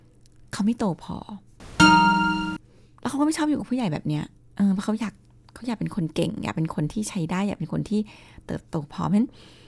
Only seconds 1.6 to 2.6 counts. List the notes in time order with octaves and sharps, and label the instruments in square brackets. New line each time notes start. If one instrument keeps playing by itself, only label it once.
[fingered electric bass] F3 G3 [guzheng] D#4 [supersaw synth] F6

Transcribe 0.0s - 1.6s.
เขาไม่โตพอ